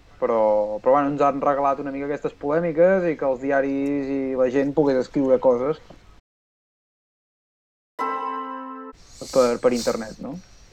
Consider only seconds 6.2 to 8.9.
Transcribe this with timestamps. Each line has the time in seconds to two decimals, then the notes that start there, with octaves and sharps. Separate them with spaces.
7.99 C4 A4 C5 B5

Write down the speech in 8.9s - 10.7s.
per, per internet, no?